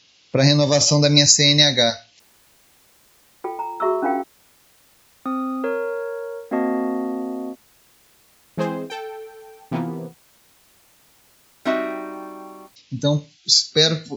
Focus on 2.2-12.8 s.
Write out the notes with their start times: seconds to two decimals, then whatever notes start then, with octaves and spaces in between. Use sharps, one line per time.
3.44 F4 A4 G5
3.59 A#5
3.80 F#4 G#4 E5 A#5 C#6 E6
4.02 C#4 D4 F4 A#4 F5 G5
5.25 C4 D#6
5.64 A#4 C#5
6.51 A#3 C4 F#4 D#5 A5
8.57 E3 G#3 C4 G#4 C5
8.90 A4 G5
9.71 C3 E3 F3 A#3 B3
11.65 G3 C4 D#4 F#4 E5